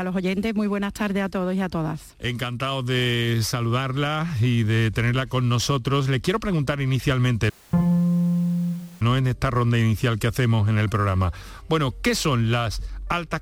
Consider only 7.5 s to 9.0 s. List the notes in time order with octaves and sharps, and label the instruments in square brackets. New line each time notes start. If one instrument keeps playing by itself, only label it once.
[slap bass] F3